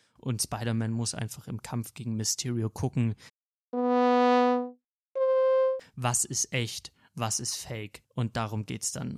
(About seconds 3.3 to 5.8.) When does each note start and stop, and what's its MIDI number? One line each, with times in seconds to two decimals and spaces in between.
3.74 4.68 59
5.17 5.77 72